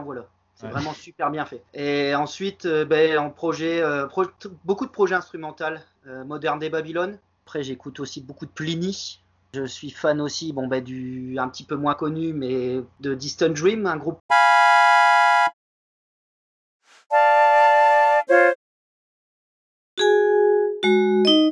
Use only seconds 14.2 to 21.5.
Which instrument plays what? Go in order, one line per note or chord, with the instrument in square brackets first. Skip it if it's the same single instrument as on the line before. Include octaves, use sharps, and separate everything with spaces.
[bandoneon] F5 G#5 B5
[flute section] D5 F5 A5
F4 C5 C#5
[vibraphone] F#4 G#4 G#5
G#3 F#4
D#4 D#5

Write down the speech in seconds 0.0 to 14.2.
en voilà. C'est Ouais. vraiment super bien fait. Et ensuite, euh, ben, en projet, euh, pro- beaucoup de projets instrumentaux. Euh, Modern Day Babylon. Après, j'écoute aussi beaucoup de Pliny. Je suis fan aussi, bon, ben, du un petit peu moins connu, mais de Distant Dream, un groupe